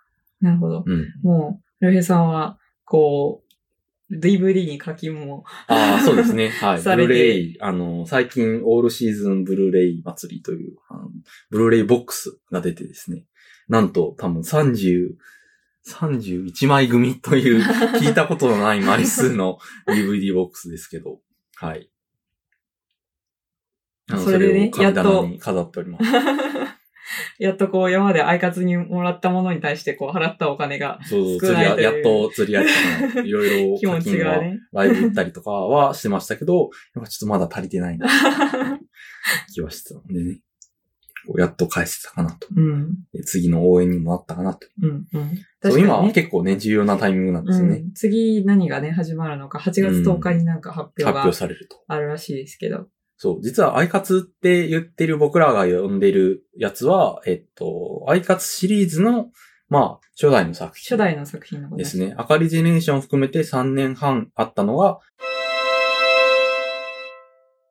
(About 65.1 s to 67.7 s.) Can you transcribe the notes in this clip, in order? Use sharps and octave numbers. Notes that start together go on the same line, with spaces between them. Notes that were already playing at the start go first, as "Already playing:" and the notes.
C5 E5 E6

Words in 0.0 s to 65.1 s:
なるほど。うん。もう、りょうへいさんは、こ う、DVD に課金も、ああ、そうですね。はい。ブルーレイ、あの、最近、オールシーズンブルーレイ祭りという、あのブルーレイボックスが出てですね、なんと多分30、31枚組という 聞いたことのない枚数の DVD ボックスですけど、はい。それでねやっに飾っております。やっとこう、今までアイカツにもらったものに対して、こう、払ったお金が、そう、少ないというやっと釣り合ったの。いろいろ気持ちがね。ライブ行ったりとかはしてましたけど、やっぱちょっとまだ足りてないな、気はしてたのでね。こうやっと返せたかなと。うん。で次の応援にもなったかなと。うん。うん。そう、今はね。結構ね、重要なタイミングなんですよね。うん、次何がね、始まるのか、8月10日になんか発表発が表されると。あるらしいですけど。そう、実はアイカツって言ってる僕らが呼んでるやつは、えっと、アイカツシリーズの、まあ、初代の作品。初代の作品のことですね。アカリジェネーションを含めて3年半あったのが、